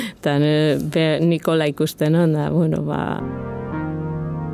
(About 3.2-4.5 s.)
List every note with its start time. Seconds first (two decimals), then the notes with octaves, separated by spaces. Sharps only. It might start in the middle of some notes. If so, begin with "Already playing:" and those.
Already playing: F2 C3 G3 A#3
3.71 F2 D#3 A#3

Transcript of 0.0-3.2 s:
Eta Nikola ikusten hon, da, bueno, ba,